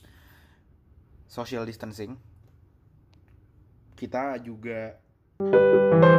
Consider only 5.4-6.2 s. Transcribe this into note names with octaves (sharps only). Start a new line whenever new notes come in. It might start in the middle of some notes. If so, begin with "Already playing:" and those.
Already playing: G3
G3 B4
G3
E3
C5